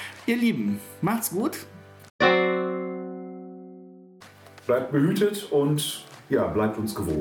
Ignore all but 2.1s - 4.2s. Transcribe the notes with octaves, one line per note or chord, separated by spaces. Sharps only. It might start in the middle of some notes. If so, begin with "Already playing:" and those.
F#3 C4 F#4 D5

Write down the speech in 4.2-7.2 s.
Bleibt behütet und ja, bleibt uns gewogen.